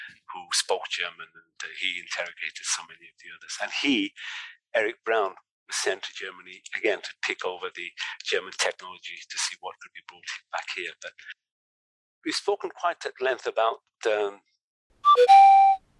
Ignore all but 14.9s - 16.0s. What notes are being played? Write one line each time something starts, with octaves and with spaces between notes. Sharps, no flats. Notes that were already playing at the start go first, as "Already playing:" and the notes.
D6
B4
G5